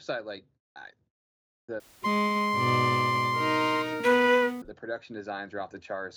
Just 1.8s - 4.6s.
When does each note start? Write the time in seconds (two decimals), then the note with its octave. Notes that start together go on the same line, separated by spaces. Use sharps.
2.04 G#3 C6
2.55 G#2 B2 D5
3.36 D#4 A#4
4.04 B3 B4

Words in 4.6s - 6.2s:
the production designs are off the charts.